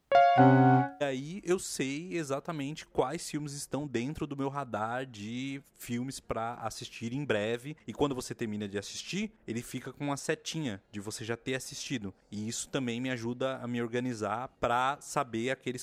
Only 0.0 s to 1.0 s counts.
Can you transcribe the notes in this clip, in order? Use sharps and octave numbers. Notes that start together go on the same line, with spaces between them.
C#5 F5
C3 C#4 F#5